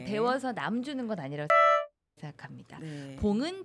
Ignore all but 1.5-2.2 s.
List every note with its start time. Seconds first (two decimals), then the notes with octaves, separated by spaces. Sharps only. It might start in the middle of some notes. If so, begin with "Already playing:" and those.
Already playing: D5 E5